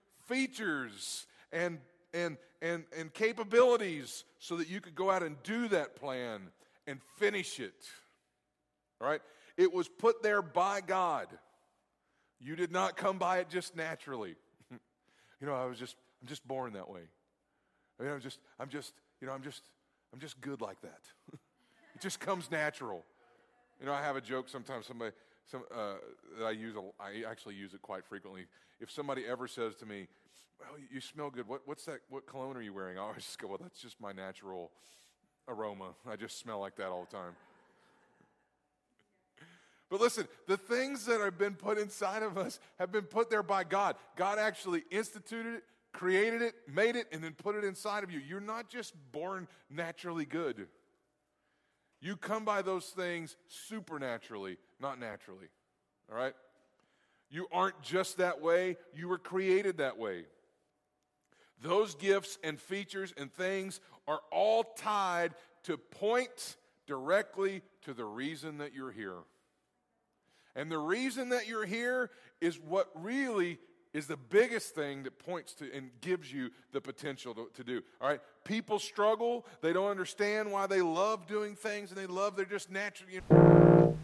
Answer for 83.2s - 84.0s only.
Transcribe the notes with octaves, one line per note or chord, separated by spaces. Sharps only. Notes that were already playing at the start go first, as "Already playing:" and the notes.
A#1 D#3 F3